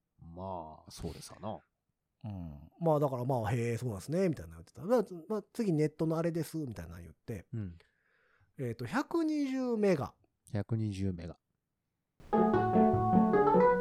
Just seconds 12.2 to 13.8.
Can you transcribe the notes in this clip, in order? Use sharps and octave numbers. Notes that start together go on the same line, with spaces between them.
F#3 A3 G#4
A2 F#4
F#3 A3
A2
F#3 A3
D3 G#4
A4
F#3 B3
B4